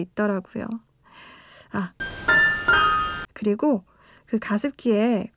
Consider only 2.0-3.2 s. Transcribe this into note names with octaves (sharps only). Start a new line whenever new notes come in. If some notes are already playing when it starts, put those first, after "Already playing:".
Already playing: G6
F6 A6
F6
D#6 G6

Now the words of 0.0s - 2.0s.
있더라고요. 아,